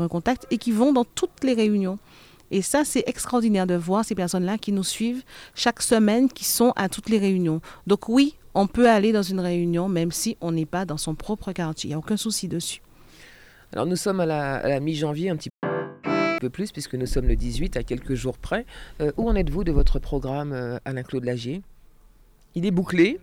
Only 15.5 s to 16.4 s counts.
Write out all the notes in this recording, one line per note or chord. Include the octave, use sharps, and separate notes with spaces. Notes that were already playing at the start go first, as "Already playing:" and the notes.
G1 G2 E3 G3 D4
G1 G2 E3 G3 D4 E4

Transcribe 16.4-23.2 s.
peu plus puisque nous sommes le 18 à quelques jours près. Euh, où en êtes-vous de votre programme euh, Alain-Claude Lagier? Il est bouclé